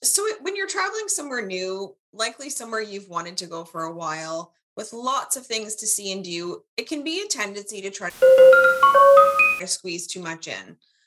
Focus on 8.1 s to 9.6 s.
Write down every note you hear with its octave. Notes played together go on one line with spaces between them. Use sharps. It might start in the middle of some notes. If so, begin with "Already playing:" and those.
C5
C5
F6
F6
C#6
C#5
D#6
D#7